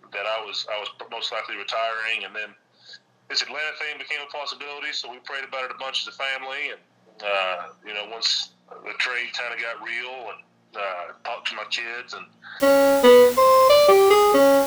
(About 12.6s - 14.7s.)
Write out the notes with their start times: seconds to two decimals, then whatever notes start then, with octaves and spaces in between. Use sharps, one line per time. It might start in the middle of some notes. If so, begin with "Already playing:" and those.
12.62 C#4
13.04 B3
13.37 C5
13.70 D5
13.88 G4
14.10 G#4
14.34 C#4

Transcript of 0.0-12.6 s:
that I was I was most likely retiring, and then this Atlanta thing became a possibility. So we prayed about it a bunch as a family, and uh, you know once the trade kind of got real, and uh, talked to my kids, and